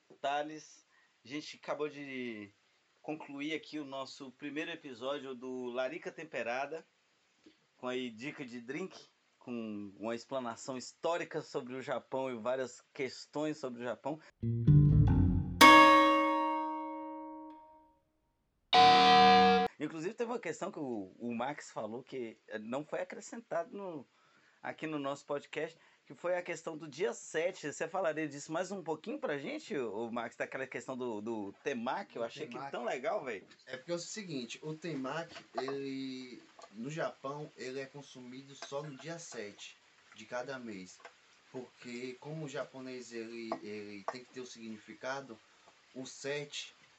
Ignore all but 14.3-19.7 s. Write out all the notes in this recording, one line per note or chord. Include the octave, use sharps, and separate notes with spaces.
A#2
F#1 C2 D3 G3
A1 D#2 B2 D3
F#1 F2
D#4 C#5
A#4 F#5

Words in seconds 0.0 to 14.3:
Thales. A gente acabou de concluir aqui o nosso primeiro episódio do Larica Temperada, com aí dica de drink, com uma explanação histórica sobre o Japão e várias questões sobre o Japão.